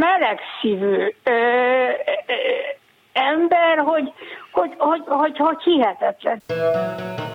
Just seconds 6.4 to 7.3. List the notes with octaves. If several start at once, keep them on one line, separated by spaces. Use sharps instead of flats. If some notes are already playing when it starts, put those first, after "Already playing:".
E3
F#3
F#3
D#3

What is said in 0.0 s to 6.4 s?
melegszívű ember, hogy, hogy, hogy, hogy, hogy hihetetlen.